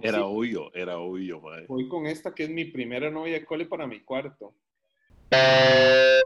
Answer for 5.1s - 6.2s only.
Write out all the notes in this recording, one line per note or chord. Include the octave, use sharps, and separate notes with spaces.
C5 E5